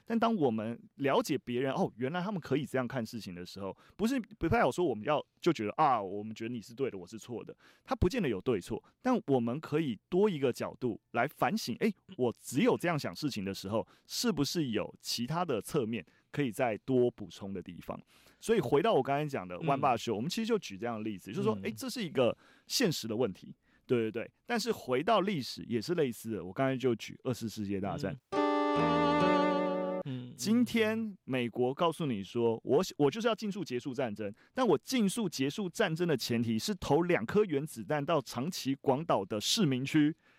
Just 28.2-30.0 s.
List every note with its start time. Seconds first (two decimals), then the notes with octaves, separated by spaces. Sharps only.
28.32 D4 G4 G#4
28.76 E2 A#3
29.20 F#3